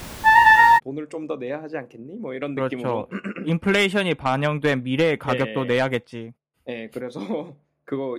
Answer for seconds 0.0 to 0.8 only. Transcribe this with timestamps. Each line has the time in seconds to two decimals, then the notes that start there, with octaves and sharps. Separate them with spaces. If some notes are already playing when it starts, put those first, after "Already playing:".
0.25 A5
0.35 A#5
0.45 A5
0.58 A#5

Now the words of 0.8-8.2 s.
돈을 좀더 내야 하지 않겠니? 뭐 이런 그렇죠. 느낌으로. 인플레이션이 반영된 미래의 가격도 네. 내야겠지. 예, 그래서 그거